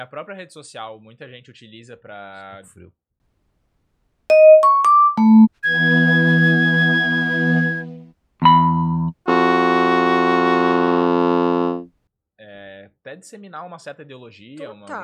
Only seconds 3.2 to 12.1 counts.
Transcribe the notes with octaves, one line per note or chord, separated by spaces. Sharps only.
D#5
C#6
D6
A3
E3 B3 G#6
E2 B5
F2 F#4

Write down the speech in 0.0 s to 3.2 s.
E a própria rede social, muita gente utiliza pra frio.